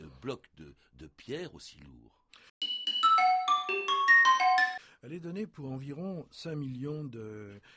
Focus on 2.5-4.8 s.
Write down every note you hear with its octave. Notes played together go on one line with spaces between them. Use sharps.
F#7
F#7
E6
F#5
D6
G4
C#6
A#6
C6
F#5
A6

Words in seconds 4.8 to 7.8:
Elle est donnée pour environ 5 millions de